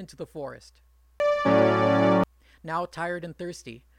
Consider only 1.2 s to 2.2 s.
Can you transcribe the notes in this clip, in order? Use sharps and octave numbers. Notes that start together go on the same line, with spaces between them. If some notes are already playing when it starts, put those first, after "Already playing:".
Already playing: D5
A2 F#3 C#4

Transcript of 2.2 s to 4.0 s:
Now tired and thirsty,